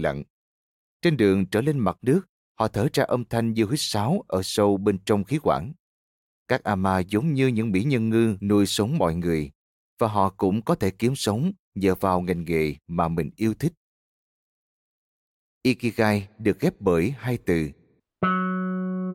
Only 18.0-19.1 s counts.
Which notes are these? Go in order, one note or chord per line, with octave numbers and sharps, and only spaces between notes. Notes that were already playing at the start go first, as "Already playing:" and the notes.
F#3